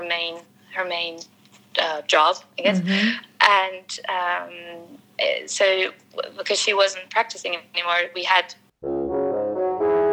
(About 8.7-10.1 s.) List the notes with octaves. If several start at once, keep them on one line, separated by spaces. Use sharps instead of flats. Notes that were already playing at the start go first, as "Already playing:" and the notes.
C#2
C#3 F#3
G#2
F#3
G#2 E4 G#4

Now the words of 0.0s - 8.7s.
main her main uh, job i guess Mhm. and um, eh, so because she wasn't practicing anymore we had